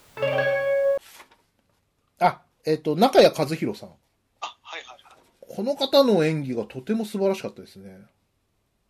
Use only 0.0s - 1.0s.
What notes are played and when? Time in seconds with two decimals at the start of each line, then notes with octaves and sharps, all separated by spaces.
0.17 A4
0.22 C#5
0.28 D5
0.33 G5
0.38 C#5